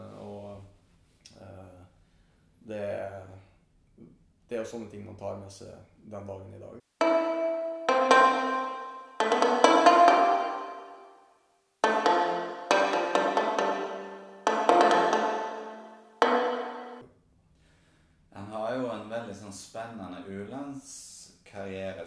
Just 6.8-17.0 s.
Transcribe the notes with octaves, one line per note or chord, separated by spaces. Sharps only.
E4
C4
C4
A3
B3
B3
E4
F4
G4
A3
F3
G3
F3
G3
A3
G3
A3
F3
A3
G3
A3
B3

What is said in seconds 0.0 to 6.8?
og det det er jo sånne ting man tar med seg den dagen i dag.